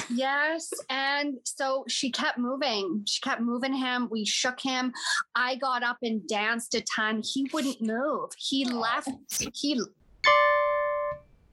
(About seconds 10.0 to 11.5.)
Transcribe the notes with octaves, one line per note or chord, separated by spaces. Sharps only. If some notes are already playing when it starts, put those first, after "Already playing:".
D5 C6 A6 C#7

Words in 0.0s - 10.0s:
Yes. And so she kept moving. She kept moving him. We shook him. I got up and danced a ton. He wouldn't move. He left, he